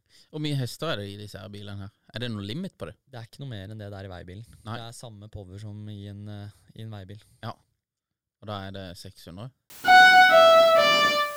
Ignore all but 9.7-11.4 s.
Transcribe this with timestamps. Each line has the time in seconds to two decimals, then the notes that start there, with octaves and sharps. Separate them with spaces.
9.86 F#5
10.31 E5
10.77 D5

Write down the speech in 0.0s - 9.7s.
Hvor mye hester er det i disse her bilene her? Er det noe limit på det? Det er ikke noe mer enn det det er i veibilen. Nei. Det er samme power som i en, eh, i en veibil. Ja. Og da er det 600?